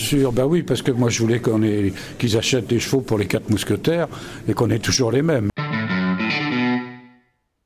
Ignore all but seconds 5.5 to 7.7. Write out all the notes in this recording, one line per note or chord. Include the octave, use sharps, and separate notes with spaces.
D3
A2
F#2
A2
D3
D3
B2